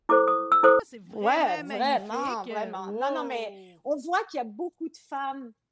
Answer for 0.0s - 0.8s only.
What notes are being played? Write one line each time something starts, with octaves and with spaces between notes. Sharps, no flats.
E4 A4 C5 D6
D#6
E6
E4 A4 C5 D#6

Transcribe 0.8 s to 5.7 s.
C'est vraiment Ouais, magnifique. vraiment, vraiment. Non, non, mais on voit qu'il y a beaucoup de femmes.